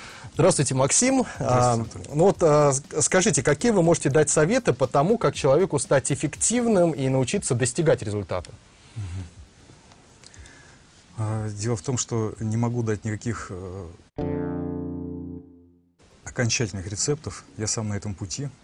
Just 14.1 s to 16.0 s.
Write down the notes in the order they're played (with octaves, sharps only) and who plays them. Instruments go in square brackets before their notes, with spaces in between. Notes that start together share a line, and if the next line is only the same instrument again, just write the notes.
[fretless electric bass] F2 D3